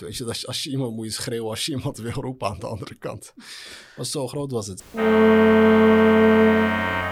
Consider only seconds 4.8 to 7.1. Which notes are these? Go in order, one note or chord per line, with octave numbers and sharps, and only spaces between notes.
F#2 A3 C4 D#4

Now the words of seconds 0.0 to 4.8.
Weet je, als, als je iemand moet je schreeuwen als je iemand wil roepen aan de andere kant. Maar zo groot was het.